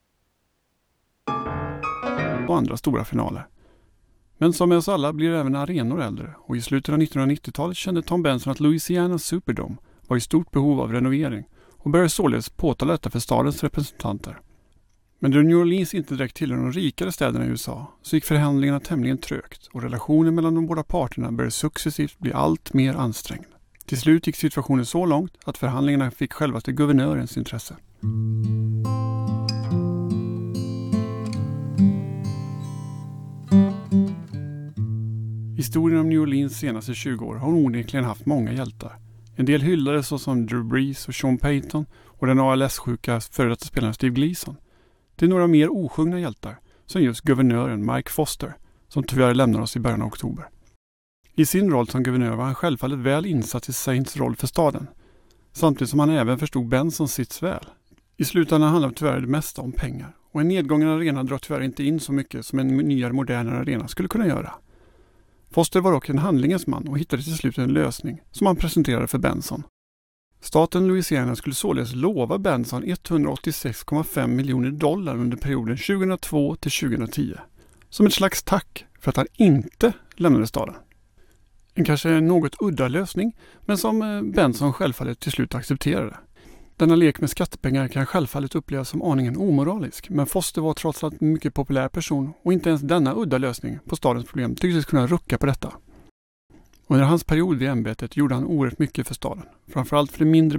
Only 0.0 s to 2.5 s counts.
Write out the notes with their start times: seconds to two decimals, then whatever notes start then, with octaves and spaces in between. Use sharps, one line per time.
1.28 C3 A3 G#5 D6
1.46 F1 D3 A4
1.83 C#6 D#6 D#7
2.03 B3 C#4
2.17 G#1 G#3 F4 A#6 D7
2.34 B2